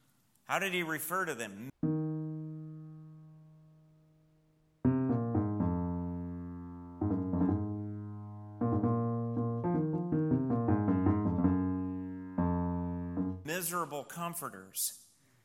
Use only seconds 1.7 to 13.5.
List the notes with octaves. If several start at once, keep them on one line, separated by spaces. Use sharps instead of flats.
D#3
C3
A#2
G#2
F2
G#2
F#2
F2
F#2
G#2
A#2
G#2
A#2
A#2
F3
D#3
F3
D#3
C3
A#2
G#2
F#2
G#2
F2
F2
F#2
F2
F#2